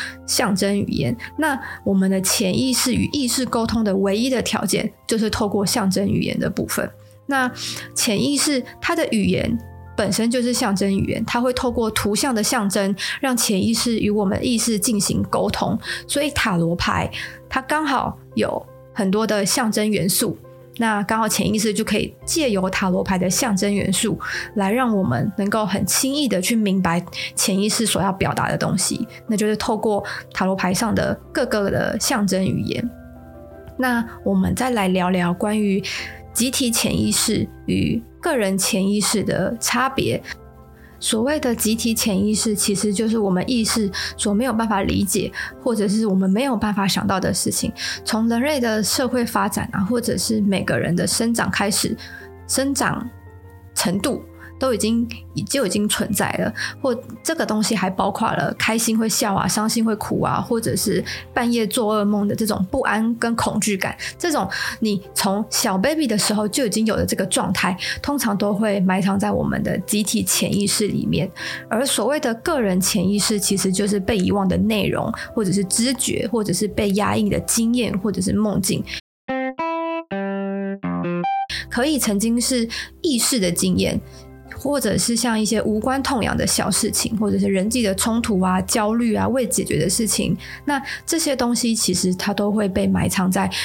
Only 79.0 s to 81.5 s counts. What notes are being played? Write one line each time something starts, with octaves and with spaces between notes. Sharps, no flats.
C4
E4
G3
F2
F3
G5